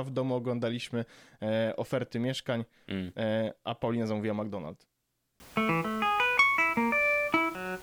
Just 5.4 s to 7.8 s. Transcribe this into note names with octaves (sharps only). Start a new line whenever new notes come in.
A3
E3
A3
G#4
B4
C#6
E4
A#3
D5
E4
F#3